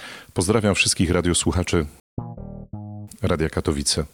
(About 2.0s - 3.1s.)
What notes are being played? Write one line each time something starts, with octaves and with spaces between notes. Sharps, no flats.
A#2 E3
D#1 G3
G#2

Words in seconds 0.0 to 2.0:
Pozdrawiam wszystkich radiosłuchaczy